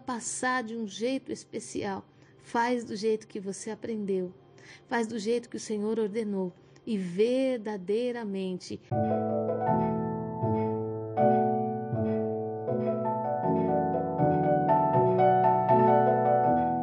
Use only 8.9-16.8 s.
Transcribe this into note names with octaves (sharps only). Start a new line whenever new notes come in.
A2 A3 D5 F#5
B4 E5
A4 D5
B4 E5
F#5
E2 B2 A3 E5 A5
A2 A3
B2 A3 D5 F#5
A2 A3
B2 A3 B4 E5
B4 E5
E5 A5
D5 F#5
F#2 E3 A3 E5 A5
D5 F#5
B4 E5
E2 D3 F#3 B3 D5 F#5
D5 F#5
E5 A5
B2 F#3 B3 E5 A5
D5 F#5
E5 A5
B2 A3 E5 A5
A5
D5 F#5
B4 E5
D5 F#5
E2 E3 B3 D5 F#5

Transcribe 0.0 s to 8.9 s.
passar de um jeito especial, faz do jeito que você aprendeu. Faz do jeito que o Senhor ordenou e verdadeiramente